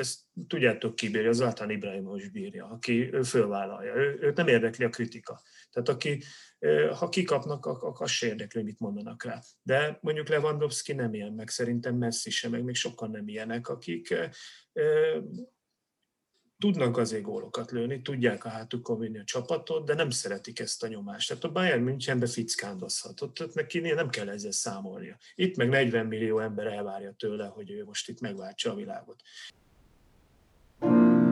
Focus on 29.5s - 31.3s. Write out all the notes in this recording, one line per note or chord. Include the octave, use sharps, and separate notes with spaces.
C3 F3 A#3 D4 E4 F4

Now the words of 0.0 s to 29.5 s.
Ezt tudjátok ki bírja, az Zlatan Ibrahimovic bírja, aki ő fölvállalja. Ő, őt nem érdekli a kritika. Tehát aki, ha kikapnak, az se érdekli, mit mondanak rá. De mondjuk Lewandowski nem ilyen, meg szerintem Messi sem, meg még sokan nem ilyenek, akik tudnak azért gólokat lőni, tudják a hátukon vinni a csapatot, de nem szeretik ezt a nyomást. Tehát a Bayern Münchenbe fickándozhat, ott neki nem kell ezzel számolnia. Itt meg 40 millió ember elvárja tőle, hogy ő most itt megváltsa a világot.